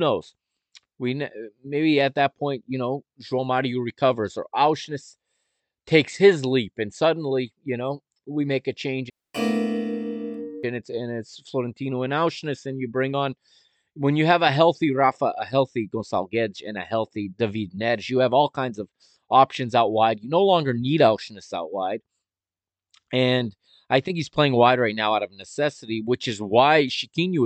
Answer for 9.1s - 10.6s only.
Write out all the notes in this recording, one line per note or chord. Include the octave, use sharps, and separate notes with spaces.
A2 A#3 B3 D4 A#4